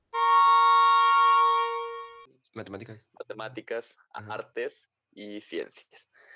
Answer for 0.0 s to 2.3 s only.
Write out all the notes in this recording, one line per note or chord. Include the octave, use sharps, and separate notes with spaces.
A#4 C#6